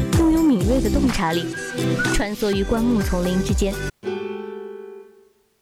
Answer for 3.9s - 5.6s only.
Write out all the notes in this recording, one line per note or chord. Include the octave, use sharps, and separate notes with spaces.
G#3 A3 B3 F#4 G4 A4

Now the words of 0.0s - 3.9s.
拥有敏锐的洞察力，穿梭于灌木丛林之间，